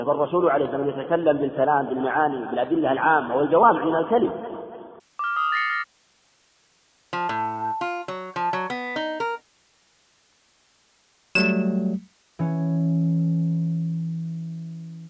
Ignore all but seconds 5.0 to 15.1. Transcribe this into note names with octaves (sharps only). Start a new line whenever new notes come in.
D6 F6
D#6
A6 A#6 C7 C#7
F6 A#6
F3
A2
F4
F#3
F3
F#3
B3
D#4
A#4
F#3 G3 A3 E7
E3 C#4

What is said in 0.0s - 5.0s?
فالرسول عليه الصلاة والسلام يتكلم بالكلام بالمعاني بالأدلة العامة والجوامع من الكلم.